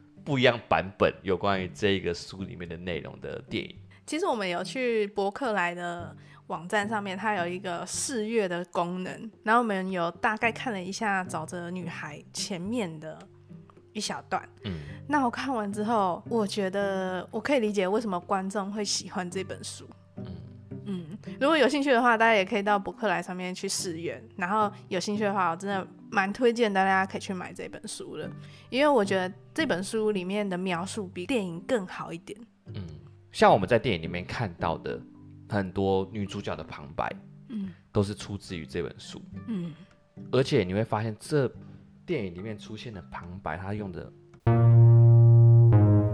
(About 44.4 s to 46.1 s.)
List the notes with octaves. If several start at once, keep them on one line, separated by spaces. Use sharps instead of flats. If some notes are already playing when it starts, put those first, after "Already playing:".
A#2
G#2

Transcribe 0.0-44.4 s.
不一样版本有关于这个书里面的内容的电影。其实我们有去博客来的。网站上面它有一个试阅的功能，然后我们有大概看了一下《沼泽女孩》前面的一小段。嗯，那我看完之后，我觉得我可以理解为什么观众会喜欢这本书。嗯嗯，如果有兴趣的话，大家也可以到博客来上面去试阅。然后有兴趣的话，我真的蛮推荐大家可以去买这本书的，因为我觉得这本书里面的描述比电影更好一点。嗯，像我们在电影里面看到的。很多女主角的旁白，嗯，都是出自于这本书，嗯，而且你会发现，这电影里面出现的旁白，它用的